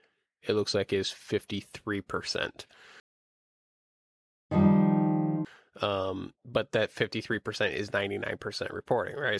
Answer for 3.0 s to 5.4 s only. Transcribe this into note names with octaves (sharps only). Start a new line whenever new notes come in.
D#3 F3 G3 D#4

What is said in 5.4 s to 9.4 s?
Um, but that 53% is 99% reporting, right?